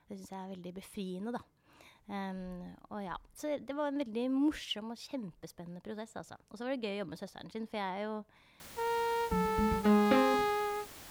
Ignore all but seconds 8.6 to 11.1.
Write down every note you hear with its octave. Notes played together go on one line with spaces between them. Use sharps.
A#4
F#3 A4
G3
G#3
G3
G#3 G#4
C4
C#4